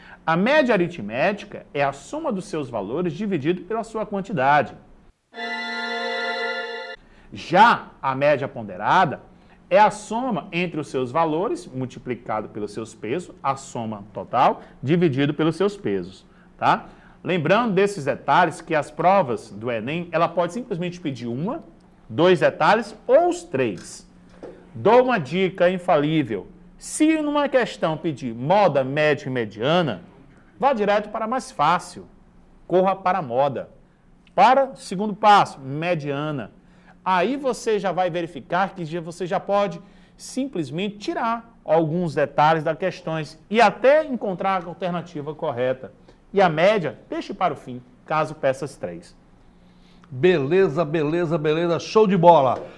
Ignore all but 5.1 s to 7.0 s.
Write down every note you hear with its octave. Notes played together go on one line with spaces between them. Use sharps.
A#3 A4 C5 F6 A6 B6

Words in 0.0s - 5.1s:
A média aritmética é a soma dos seus valores dividido pela sua quantidade.